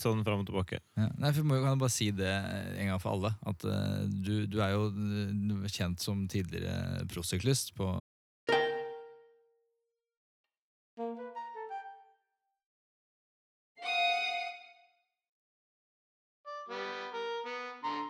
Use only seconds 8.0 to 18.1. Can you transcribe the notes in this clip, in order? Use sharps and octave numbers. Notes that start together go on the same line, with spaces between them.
A#4 G5
A#3
B4
A#5
A4
G5
F5 F#5 D#6 C7
D5
G3 B3
A#4
B3
D3 A#5 C6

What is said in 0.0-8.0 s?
litt sånn fram og tilbake. Ja. Nei, for må kan jeg bare si det en gang for alle. At uh, du, du er jo eh, kjent som tidligere prosyklist på,